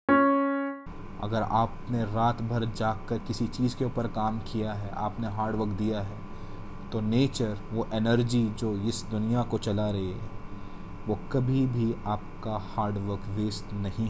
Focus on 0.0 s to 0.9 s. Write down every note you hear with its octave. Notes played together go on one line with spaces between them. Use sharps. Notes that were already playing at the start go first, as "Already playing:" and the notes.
C#4